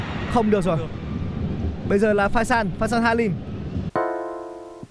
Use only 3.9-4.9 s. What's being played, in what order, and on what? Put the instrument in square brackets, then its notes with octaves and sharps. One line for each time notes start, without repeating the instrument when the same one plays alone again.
[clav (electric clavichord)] E4 F4 A4 C5 D#5 F#5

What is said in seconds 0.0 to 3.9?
không được rồi Được. bây giờ là Faisan Faisan Halim